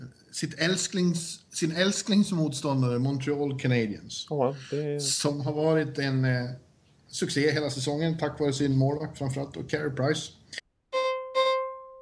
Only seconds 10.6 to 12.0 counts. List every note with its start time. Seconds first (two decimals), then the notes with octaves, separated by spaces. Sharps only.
10.93 C5
11.35 C5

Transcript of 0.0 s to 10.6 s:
sitt älsklings, sin älsklingsmotståndare Montreal Canadiens. Ja, det... Som har varit en eh, succé hela säsongen tack vare sin målvakt framförallt och Carey Price.